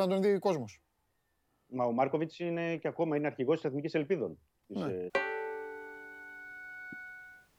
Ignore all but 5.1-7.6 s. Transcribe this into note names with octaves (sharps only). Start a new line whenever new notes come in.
D4 G4 A4 C#5 F#5